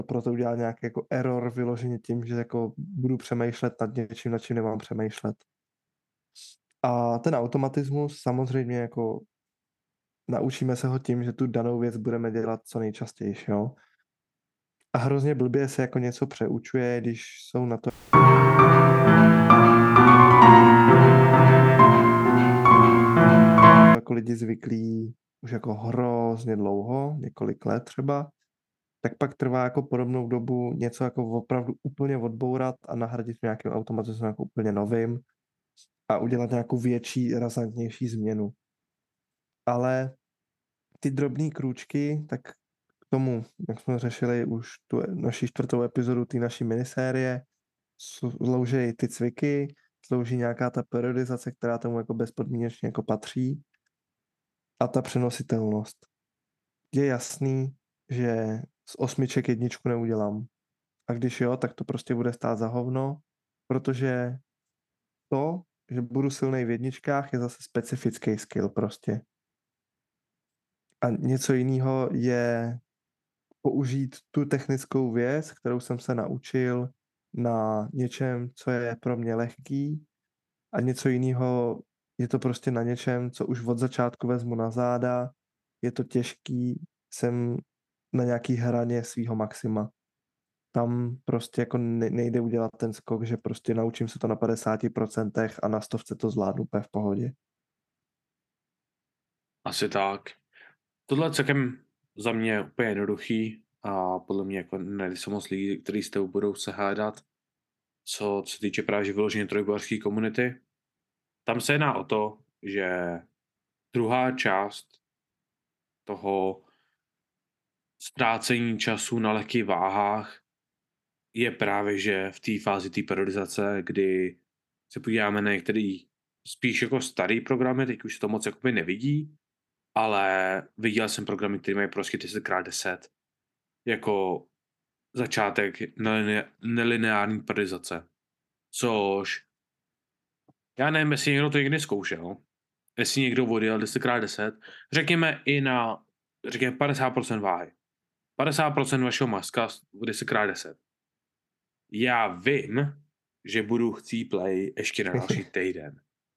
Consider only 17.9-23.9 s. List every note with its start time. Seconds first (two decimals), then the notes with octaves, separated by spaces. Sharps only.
18.13 C3 D#3 C#6
18.36 C#6
18.59 C3 E3 D6
19.05 A2 E3
19.50 A#2 D6
19.96 B2 D6
20.07 C#6
20.19 C6
20.31 B5
20.42 A#2 A#5
20.88 C3 E3
21.33 C3 E3
21.79 A#2 C6
22.25 B2
22.65 C#6
22.71 A#2 C6
23.16 A2 E3
23.58 C#6
23.62 A2 E3 C6